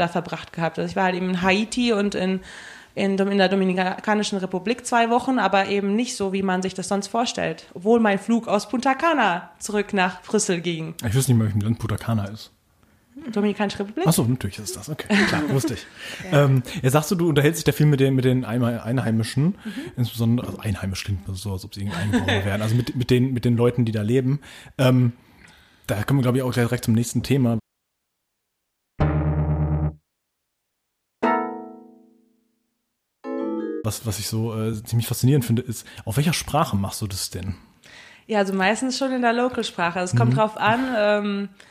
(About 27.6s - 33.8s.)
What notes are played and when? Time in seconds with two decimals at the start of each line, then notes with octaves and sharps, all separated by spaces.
29.00 D#2 D3 D#3
31.23 A3 B3 E4 A4 A#4 A#5
33.24 C4 E4 A4 B4 C#5 G#5
33.38 A3 D4 E4 F4 B4
33.58 D#4 F#4 G#4 A#4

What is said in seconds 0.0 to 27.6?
da verbracht gehabt. Also ich war halt eben in Haiti und in, in, in der Dominikanischen Republik zwei Wochen, aber eben nicht so, wie man sich das sonst vorstellt. Obwohl mein Flug aus Punta Cana zurück nach Brüssel ging. Ich wüsste nicht mehr, welchem Land Punta Cana ist. Dominikanische Republik? Achso, natürlich ist das. Okay, klar, wusste ich. ähm, jetzt sagst du, du unterhältst dich da viel mit den, mit den Einhe- Einheimischen, insbesondere, also Einheimisch klingt so, als ob sie irgendwie Einwohner wären, also mit, mit, den, mit den Leuten, die da leben. Ähm, da kommen wir, glaube ich, auch gleich direkt zum nächsten Thema,